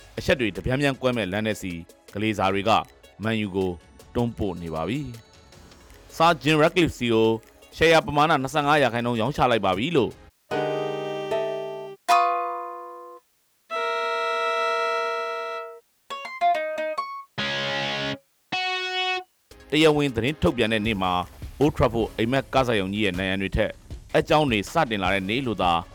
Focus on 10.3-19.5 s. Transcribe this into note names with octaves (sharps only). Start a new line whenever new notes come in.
D3 G#3 D#4 G4 A#4 D#5 F#5
A4 D#5 E5
F4 B4 C#6 D#6
A#4 E5
C#5
C6
F4
D#4
D#4
C#6
G#3 C#4
F#4